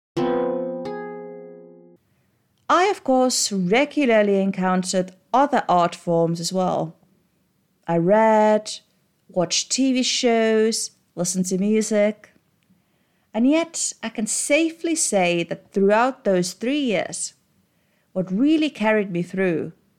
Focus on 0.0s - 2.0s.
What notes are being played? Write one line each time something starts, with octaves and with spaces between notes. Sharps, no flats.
F3 B3 C4
G#4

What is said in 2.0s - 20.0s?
I, of course, regularly encountered other art forms as well. I read, watched TV shows, listened to music. And yet, I can safely say that throughout those three years, what really carried me through